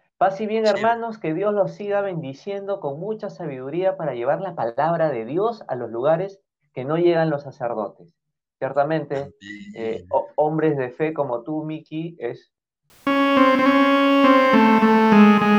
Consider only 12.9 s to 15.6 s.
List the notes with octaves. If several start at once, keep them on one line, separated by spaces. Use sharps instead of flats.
C#4
C4
C4
C#4
C4
A3
A3
G#3
G#3